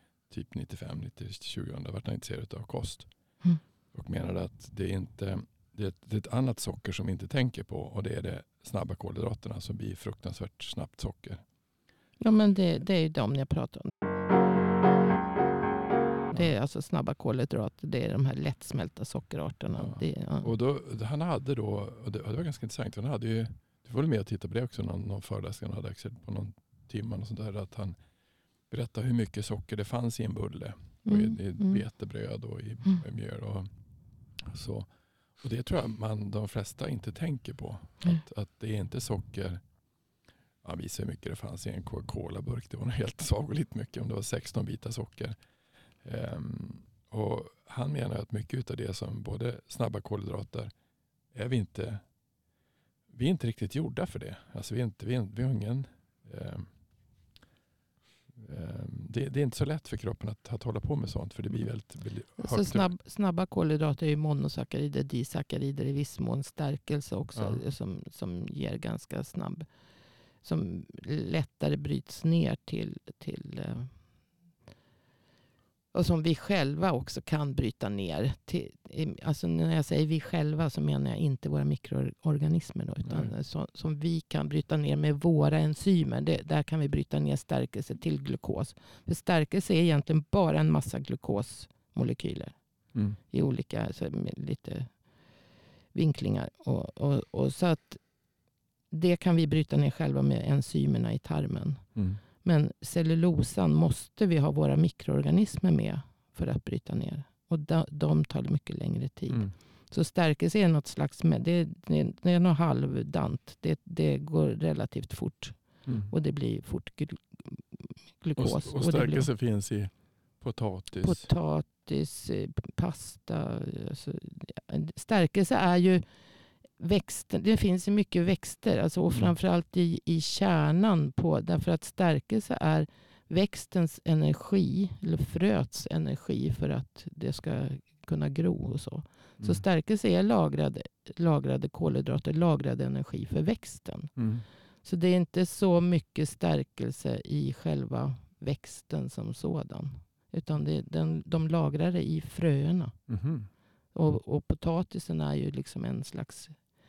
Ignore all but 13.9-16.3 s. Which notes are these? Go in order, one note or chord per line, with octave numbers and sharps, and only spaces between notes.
F#1
F#2 C#3 A#3 F#4
F#1
F#2 C#3 A#3 F#4
C#2
C#3 A#3 F#4
C#2
C#3 A#3 F#4